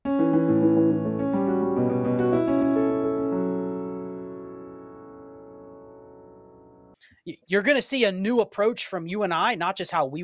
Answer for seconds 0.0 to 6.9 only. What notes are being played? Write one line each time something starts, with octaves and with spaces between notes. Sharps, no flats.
C#4
E3
E3
A2
E3
E3
E3
A3
C#4
G3
F#4
G3
B2
B2
B2
F#4
E4
C#4
C#4
A4
C#4
A4
C#4
F#3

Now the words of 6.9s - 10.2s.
you're going to see a new approach from you and I, not just how we